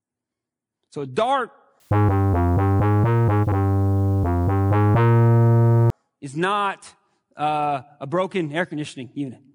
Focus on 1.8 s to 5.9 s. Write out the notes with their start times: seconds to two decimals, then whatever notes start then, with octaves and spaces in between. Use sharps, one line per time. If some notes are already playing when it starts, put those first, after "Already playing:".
1.91 G#2
2.09 G2
2.33 F2
2.57 G2
2.80 G#2
3.04 A#2
3.28 G#2
3.47 G#2
3.52 G2
4.24 F2
4.47 G2
4.71 G#2
4.95 A#2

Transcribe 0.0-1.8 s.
So a dart